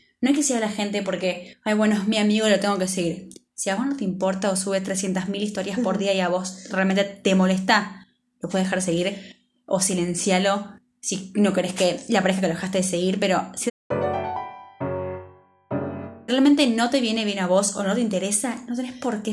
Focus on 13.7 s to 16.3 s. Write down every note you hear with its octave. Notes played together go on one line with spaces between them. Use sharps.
F#2 C#3 F#3 A3 D4 B4 D5
D5 F#5
E5 G5
F#5 A5
G5 B5
F#2 C#3 F#3 C#4
F#1 F#2 C#3 G3 D4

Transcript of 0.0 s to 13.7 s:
No hay que seguir a la gente porque, ay, bueno, es mi amigo, lo tengo que seguir. Si a vos no te importa o sube 300.000 historias por día y a vos realmente te molesta, lo puedes dejar de seguir o silencialo si no querés que la pareja que lo dejaste de seguir, pero si